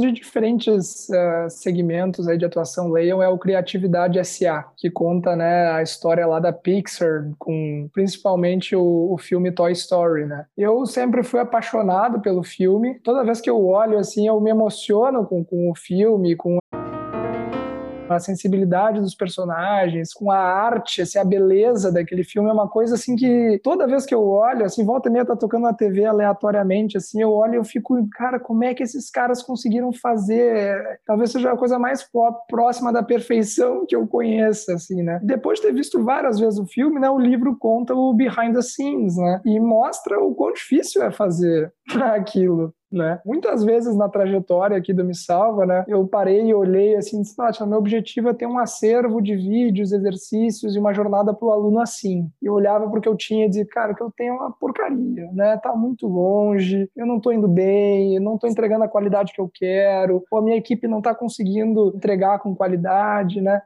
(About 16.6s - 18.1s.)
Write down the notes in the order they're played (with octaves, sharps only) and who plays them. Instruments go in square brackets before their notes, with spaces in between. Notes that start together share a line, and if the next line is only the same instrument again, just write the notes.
[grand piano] C2 A#2 F3 D#4
D#4
C2 A#2 F3 A3
A#3
A#3
D2 D3 F3 C4